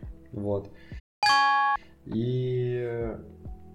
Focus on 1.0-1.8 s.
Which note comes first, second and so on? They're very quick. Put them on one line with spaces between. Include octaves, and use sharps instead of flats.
G#5 G#6 C#6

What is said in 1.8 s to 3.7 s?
И,